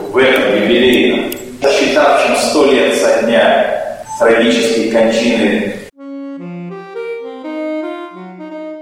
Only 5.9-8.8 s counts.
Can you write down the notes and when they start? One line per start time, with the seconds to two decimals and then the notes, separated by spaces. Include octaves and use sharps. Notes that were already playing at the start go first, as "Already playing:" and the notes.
5.95 C#4
6.38 F3
6.70 G4
6.95 A#4
7.21 C4
7.44 D#4
7.82 F4
8.13 F#3
8.38 D#4
8.51 D#4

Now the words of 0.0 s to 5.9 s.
в этом юбилейном, считавшим сто лет со дня трагической кончины